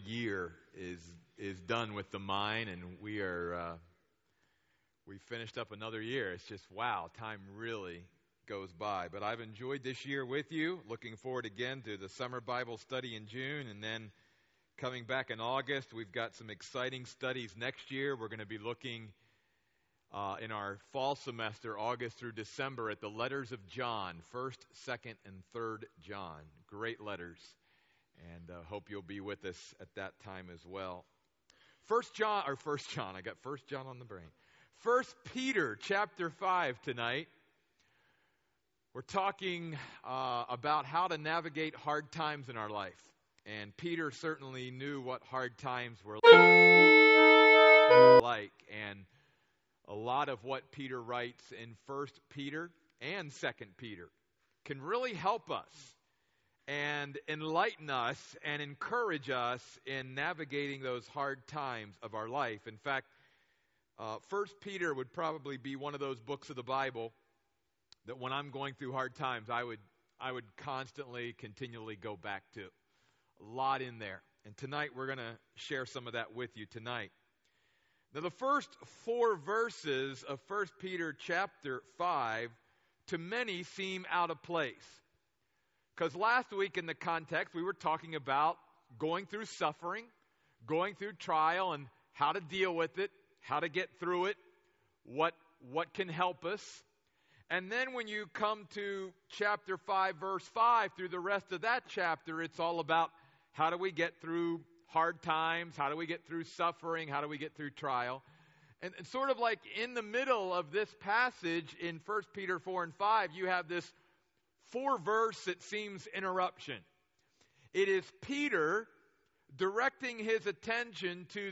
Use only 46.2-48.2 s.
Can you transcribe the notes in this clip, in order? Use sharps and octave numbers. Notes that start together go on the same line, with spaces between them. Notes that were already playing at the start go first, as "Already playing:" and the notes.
A#4
F3 A4
D#4
D#4
D#4
C3 B4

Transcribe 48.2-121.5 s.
like. And a lot of what Peter writes in 1 Peter and 2 Peter can really help us and enlighten us and encourage us in navigating those hard times of our life. In fact, uh, 1 Peter would probably be one of those books of the Bible that when I'm going through hard times, I would, I would constantly, continually go back to. A lot in there. And tonight we're going to share some of that with you tonight. Now, the first four verses of 1 Peter chapter 5 to many seem out of place. Because last week in the context, we were talking about going through suffering, going through trial, and how to deal with it, how to get through it, what, what can help us. And then when you come to chapter 5, verse 5, through the rest of that chapter, it's all about how do we get through hard times? How do we get through suffering? How do we get through trial? And, and sort of like in the middle of this passage in 1 Peter 4 and 5, you have this four verse that seems interruption. It is Peter directing his attention to